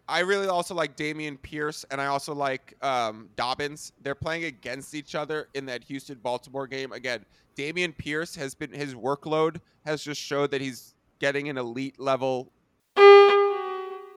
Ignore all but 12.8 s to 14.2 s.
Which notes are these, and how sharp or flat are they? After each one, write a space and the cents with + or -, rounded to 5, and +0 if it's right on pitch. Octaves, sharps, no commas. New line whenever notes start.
G4 +45
F#4 +35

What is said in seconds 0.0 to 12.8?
I really also like Dameon Pierce and I also like um, Dobbins. They're playing against each other in that Houston Baltimore game. Again, Dameon Pierce has been his workload has just showed that he's getting an elite level